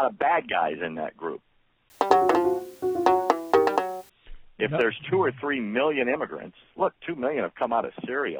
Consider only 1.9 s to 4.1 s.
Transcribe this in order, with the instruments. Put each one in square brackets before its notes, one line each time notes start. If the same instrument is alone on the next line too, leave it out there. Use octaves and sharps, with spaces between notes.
[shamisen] G3
[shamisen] F#3 [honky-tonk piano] G4
[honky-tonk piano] F#4
[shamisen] E3
[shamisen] F3 [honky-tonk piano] F4
[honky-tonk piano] F#4
F#4
F4
[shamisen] F#3 [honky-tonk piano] F#4
[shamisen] E3
[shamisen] D#3 [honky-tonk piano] G4
[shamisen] G3
F#3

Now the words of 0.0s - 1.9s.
of bad guys in that group.